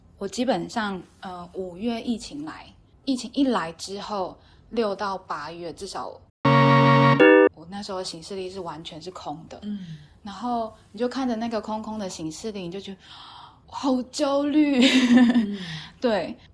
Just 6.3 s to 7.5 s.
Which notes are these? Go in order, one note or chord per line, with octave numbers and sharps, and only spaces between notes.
C#3 A#3 C#4
D#4 G4 B4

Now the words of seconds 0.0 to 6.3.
我基本上，呃，五月疫情来，疫情一来之后，六到八月至少。